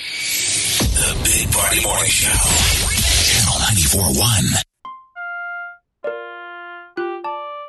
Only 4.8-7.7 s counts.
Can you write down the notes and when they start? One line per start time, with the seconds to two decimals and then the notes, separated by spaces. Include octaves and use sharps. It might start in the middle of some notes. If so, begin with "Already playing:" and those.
4.85 C6
5.16 F5
6.04 F4 A#4 D5
6.97 F4 G4 F#6
7.24 D5 A5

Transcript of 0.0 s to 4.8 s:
The Big Party Morning Show. Channel 94.1.